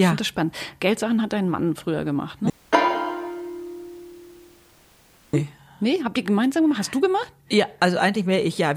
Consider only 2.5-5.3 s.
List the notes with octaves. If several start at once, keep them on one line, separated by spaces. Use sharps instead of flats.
D#4 F4 F5 G5 B5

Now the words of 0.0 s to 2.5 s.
ich finde das spannend. Geldsachen hat dein Mann früher gemacht, ne?